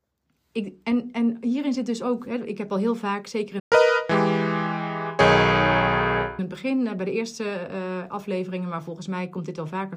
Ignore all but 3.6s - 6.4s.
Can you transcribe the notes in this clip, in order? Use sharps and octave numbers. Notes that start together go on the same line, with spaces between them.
A#4 B4 D#5
E3 G#3 G4
B1 D#3 D#4 G#4 C#5